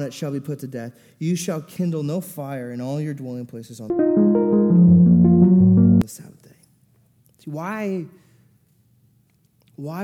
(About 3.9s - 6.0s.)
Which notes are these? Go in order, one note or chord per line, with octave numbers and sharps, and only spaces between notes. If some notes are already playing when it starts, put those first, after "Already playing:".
Already playing: F4
D#4
G#3
A#4
G#3
F3
F#2
A#3
F4
F#3
G#2
A#3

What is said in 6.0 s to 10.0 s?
the Sabbath day. See, why, why